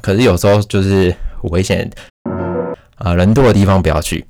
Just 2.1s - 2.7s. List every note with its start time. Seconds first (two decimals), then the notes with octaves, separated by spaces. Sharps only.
2.26 F#2
2.39 F3
2.54 B3